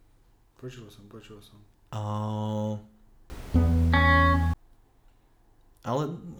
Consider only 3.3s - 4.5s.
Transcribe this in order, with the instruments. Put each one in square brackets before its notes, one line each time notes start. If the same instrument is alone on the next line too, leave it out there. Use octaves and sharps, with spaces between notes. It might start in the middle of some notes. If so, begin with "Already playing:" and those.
[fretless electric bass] E2 B3
[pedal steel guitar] C#4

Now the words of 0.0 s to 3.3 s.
Počul som, počul som. A...